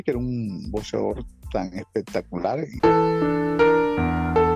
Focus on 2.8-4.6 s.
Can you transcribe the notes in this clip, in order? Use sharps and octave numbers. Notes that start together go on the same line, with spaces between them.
E3 A4
D4
D4 A#4
E2
A4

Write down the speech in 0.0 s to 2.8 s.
que era un boxeador tan espectacular